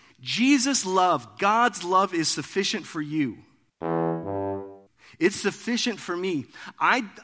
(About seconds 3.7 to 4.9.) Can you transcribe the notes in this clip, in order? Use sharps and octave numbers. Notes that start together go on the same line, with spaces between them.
E2
G2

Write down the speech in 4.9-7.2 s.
It's sufficient for me. I,